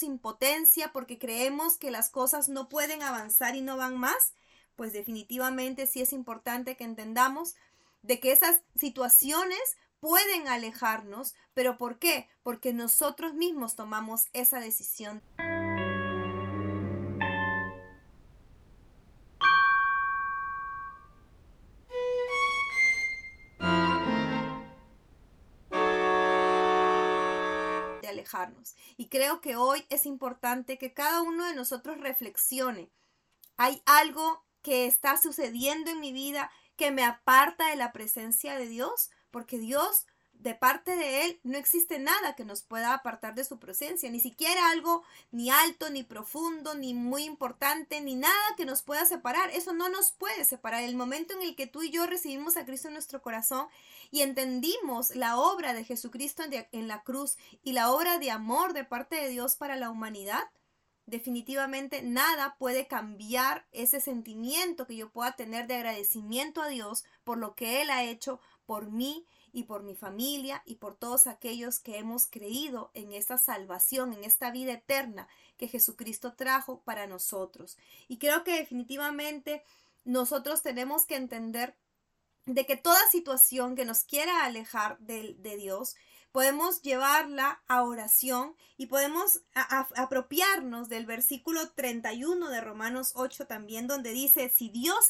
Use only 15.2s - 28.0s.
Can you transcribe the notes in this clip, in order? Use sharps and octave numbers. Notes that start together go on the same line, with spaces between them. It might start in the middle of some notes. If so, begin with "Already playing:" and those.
G2 E4
F#3 C#5
F#3
G#2
C#2
F#2 A5 C6
C#6 D6 G6 D7
B4
C#6
C7
F2 F3 E4 F6
D#3 A3 C4 A#4 C5
F#3 D#4 F#4 A4 C#5 D6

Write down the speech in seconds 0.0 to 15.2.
impotencia, porque creemos que las cosas no pueden avanzar y no van más, pues definitivamente sí es importante que entendamos de que esas situaciones pueden alejarnos, pero ¿por qué? Porque nosotros mismos tomamos esa decisión